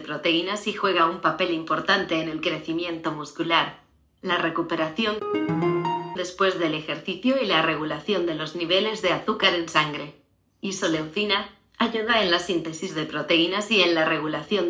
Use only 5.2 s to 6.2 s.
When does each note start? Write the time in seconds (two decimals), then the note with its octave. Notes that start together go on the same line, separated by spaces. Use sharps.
5.21 G#4
5.34 D#4
5.49 E3
5.62 F4
5.85 A#5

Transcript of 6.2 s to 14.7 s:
después del ejercicio y la regulación de los niveles de azúcar en sangre. Isoleucina ayuda en la síntesis de proteínas y en la regulación